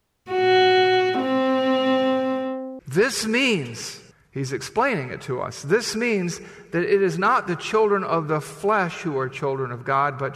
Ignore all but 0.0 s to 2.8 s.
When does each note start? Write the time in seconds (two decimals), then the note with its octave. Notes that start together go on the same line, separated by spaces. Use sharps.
0.32 F#4
1.20 C4